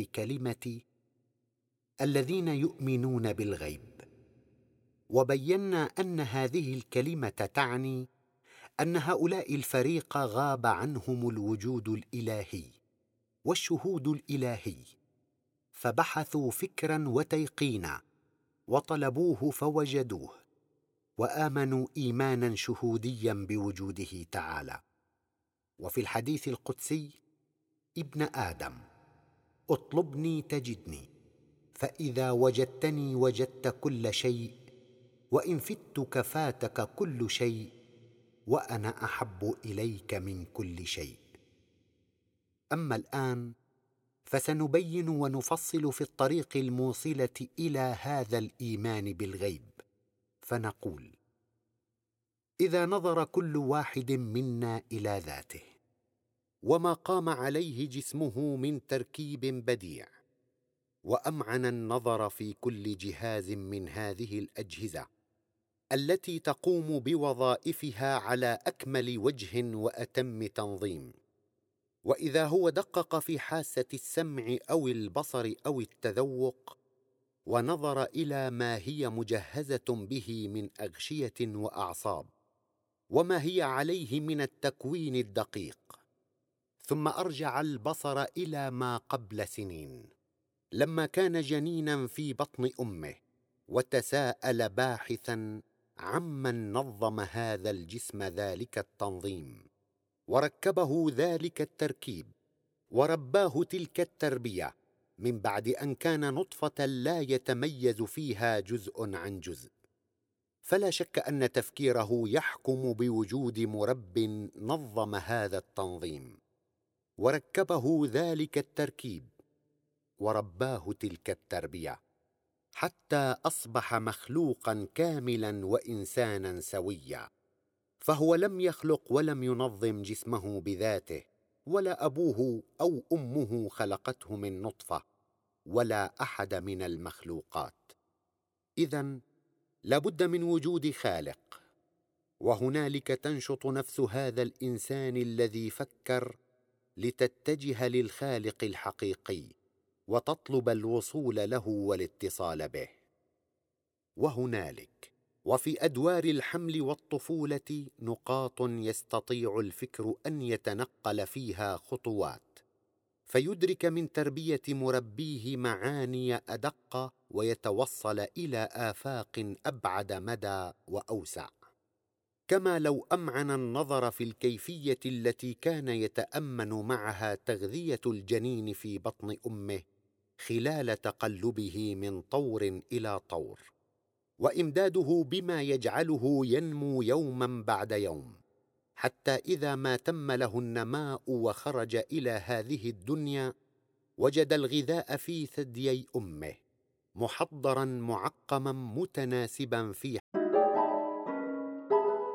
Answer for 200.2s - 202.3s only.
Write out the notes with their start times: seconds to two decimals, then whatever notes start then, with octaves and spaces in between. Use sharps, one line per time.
200.34 D#4 E4 F#4
200.53 G#4 C#5 D5 G5
200.74 D#4 E5 A5 B5
201.26 C#4 A#4 B4 D#5
201.90 G#4 E5 A5 B5
202.08 B4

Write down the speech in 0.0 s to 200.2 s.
كلمة الذين يؤمنون بالغيب. وبينا أن هذه الكلمة تعني أن هؤلاء الفريق غاب عنهم الوجود الإلهي والشهود الإلهي فبحثوا فكرا وتيقينا وطلبوه فوجدوه وآمنوا ايمانا شهوديا بوجوده تعالى. وفي الحديث القدسي ابن آدم اطلبني تجدني. فإذا وجدتني وجدت كل شيء وإن فتك فاتك كل شيء وأنا أحب إليك من كل شيء. أما الآن فسنبين ونفصل في الطريق الموصلة إلى هذا الإيمان بالغيب. فنقول إذا نظر كل واحد منا إلى ذاته وما قام عليه جسمه من تركيب بديع وأمعن النظر في كل جهاز من هذه الأجهزة التي تقوم بوظائفها على أكمل وجه وأتم تنظيم. وإذا هو دقق في حاسة السمع أو البصر أو التذوق ونظر إلى ما هي مجهزة به من أغشية وأعصاب وما هي عليه من التكوين الدقيق. ثم أرجع البصر إلى ما قبل سنين. لما كان جنينا في بطن أمه وتساءل باحثا عمن نظم هذا الجسم ذلك التنظيم. وركبه ذلك التركيب ورباه تلك التربية من بعد أن كان نطفة لا يتميز فيها جزء عن جزء. فلا شك أن تفكيره يحكم بوجود مرب نظم هذا التنظيم. وركبه ذلك التركيب ورباه تلك التربية حتى أصبح مخلوقا كاملا وانسانا سويا. فهو لم يخلق ولم ينظم جسمه بذاته ولا أبوه أو أمه خلقته من نطفة ولا أحد من المخلوقات. اذا لابد من وجود خالق وهنالك تنشط نفس هذا الإنسان الذي فكر لتتجه للخالق الحقيقي. وتطلب الوصول له والاتصال به. وهنالك وفي أدوار الحمل والطفولة نقاط يستطيع الفكر أن يتنقل فيها خطوات. فيدرك من تربية مربيه معاني أدق ويتوصل إلى آفاق أبعد مدى وأوسع. كما لو أمعن النظر في الكيفية التي كان يتأمن معها تغذية الجنين في بطن أمه خلال تقلبه من طور إلى طور وإمداده بما يجعله ينمو يوما بعد يوم حتى إذا ما تم له النماء وخرج إلى هذه الدنيا وجد الغذاء في ثديي أمه محضرا معقما متناسبا في